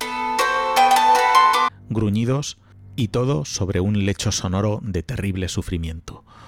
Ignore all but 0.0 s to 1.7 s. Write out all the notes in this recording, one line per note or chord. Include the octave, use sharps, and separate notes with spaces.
B3 A4
F#4 A4 C5
B3 G5
G5
A5
F#4 A4 B5
C6
B3 D6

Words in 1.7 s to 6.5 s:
gruñidos, y todo sobre un lecho sonoro de terrible sufrimiento,